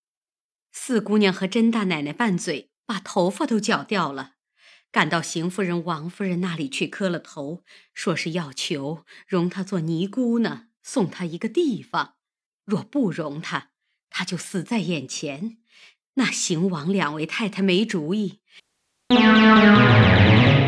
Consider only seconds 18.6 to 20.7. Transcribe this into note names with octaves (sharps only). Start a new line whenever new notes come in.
B3
A3
A3
G#3
B2
A2
F#2
G#2
A2
B2
C#3